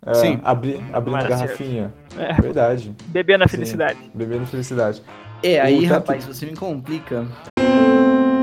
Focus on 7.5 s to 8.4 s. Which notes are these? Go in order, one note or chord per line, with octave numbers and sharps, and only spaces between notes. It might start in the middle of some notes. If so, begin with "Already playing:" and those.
B2 C4
A3